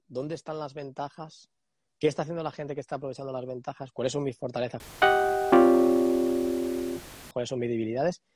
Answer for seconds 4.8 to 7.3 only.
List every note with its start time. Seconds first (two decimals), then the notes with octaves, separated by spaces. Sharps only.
5.02 G4 D#5 F#5 G5
5.52 C4 F4 G4 C#5 D5